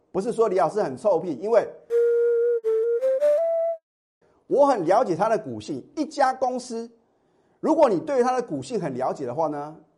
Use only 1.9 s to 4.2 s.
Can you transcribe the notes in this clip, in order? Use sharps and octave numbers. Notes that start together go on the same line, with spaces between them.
A#4
A4
A#4
C5
D5
E5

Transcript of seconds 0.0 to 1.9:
不是说李老师很臭屁，因为